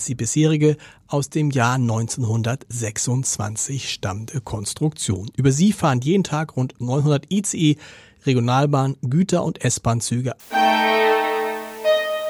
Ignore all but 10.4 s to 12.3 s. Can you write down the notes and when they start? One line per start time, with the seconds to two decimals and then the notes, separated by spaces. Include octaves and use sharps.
10.53 A3 D#4 A4 G5
11.85 D#5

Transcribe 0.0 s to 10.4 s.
die bisherige aus dem Jahr 1926 stammende Konstruktion. Über sie fahren jeden Tag rund 900 ICE, Regionalbahn, Güter- und S-Bahn-Züge